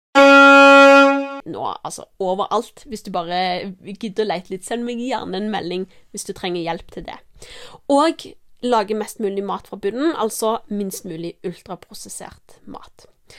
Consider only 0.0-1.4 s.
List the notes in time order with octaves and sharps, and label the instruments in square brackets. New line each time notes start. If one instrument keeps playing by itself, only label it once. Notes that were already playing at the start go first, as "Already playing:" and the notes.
[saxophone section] C#4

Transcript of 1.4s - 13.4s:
nå, altså overalt. Hvis du bare gidder å lete litt, send meg gjerne en melding hvis du trenger hjelp til det. Og lage mest mulig mat fra bunnen, altså minst mulig ultraprosessert mat.